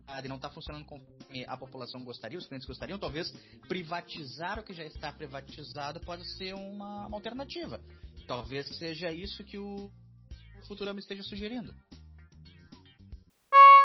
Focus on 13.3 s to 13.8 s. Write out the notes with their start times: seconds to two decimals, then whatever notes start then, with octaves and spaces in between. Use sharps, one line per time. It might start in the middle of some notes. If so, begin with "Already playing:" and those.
13.53 C#5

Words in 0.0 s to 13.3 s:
e não está funcionando como a população gostaria, os clientes gostariam, talvez privatizar o que já está privatizado pode ser uma, uma alternativa. Talvez seja isso que o Futurama esteja sugerindo.